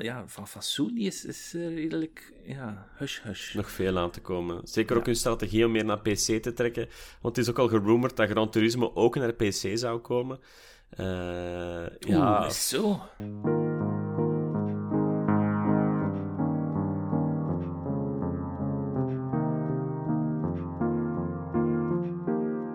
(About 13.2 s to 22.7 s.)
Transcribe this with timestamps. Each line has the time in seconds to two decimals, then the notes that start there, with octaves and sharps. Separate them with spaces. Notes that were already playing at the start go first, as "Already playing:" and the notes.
Already playing: G#2
13.44 D#3 A#3 F4 A#4
13.80 G#2
14.17 D#3 A#3 F4 A#4
14.54 G#2
14.91 D#3 G#3 C4 D#4
15.28 G#2
15.65 D#3 G#3 C4 D#4
16.01 G2
16.38 D#3 A#3 C#4
16.75 G2
17.12 D#3 A#3 C#4
17.49 F2
17.86 C#3 G#3
18.22 F2
18.59 C#3 G#3
18.96 C3
19.33 D#3 A#3 D#4
19.69 C3
20.06 D#3 A#3 D#4
20.43 F2
20.80 D#3 A#3 F4
21.17 F2
21.54 D#3 A#3 F4
21.91 F3
22.27 A#3 D#4 G4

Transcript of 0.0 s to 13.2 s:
Ja, van, Sony is, is redelijk... Ja, hush-hush. Nog veel aan te komen. Zeker ook hun strategie om meer naar PC te trekken. Want het is ook al gerumored dat Gran Turismo ook naar PC zou komen. Eh, ja, Oeh, zo.